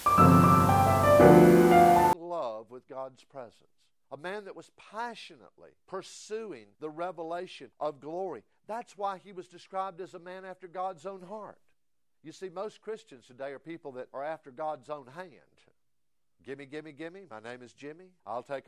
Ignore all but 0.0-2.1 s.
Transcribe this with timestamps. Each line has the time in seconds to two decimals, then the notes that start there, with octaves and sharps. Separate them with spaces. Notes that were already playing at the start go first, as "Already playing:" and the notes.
0.06 D6
0.18 G1 F2 C3 E6
0.44 D6
0.69 G5
0.87 E5
1.03 D5
1.20 D2 D3 F3 B3 D4
1.71 F5
1.96 A5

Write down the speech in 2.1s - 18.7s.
love with God's presence, a man that was passionately pursuing the revelation of glory. That's why he was described as a man after God's own heart. You see, most Christians today are people that are after God's own hand. Gimme, gimme, gimme. My name is Jimmy. I'll take